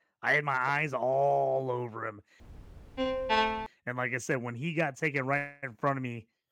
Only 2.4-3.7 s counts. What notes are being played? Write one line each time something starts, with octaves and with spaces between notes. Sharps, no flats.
C4
A3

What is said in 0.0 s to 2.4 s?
I had my eyes all over him.